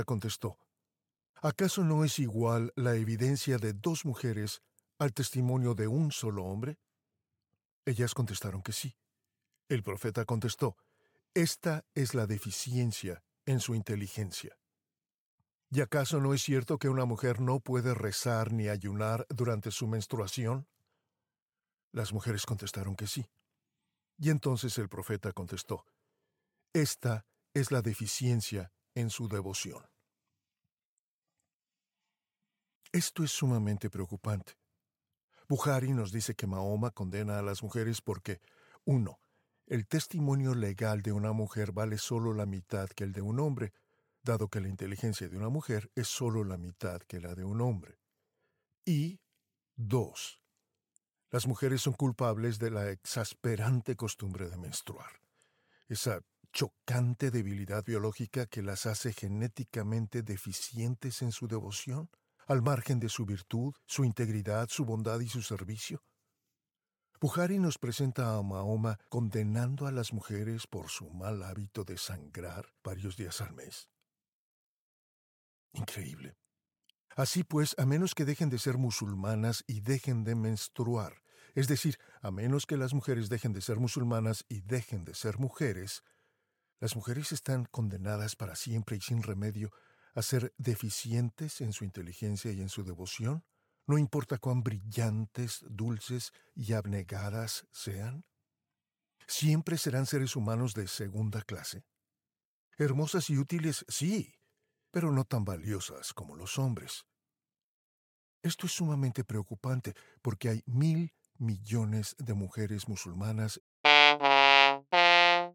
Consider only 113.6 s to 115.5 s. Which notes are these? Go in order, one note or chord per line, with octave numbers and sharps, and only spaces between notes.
D3
C#3
F3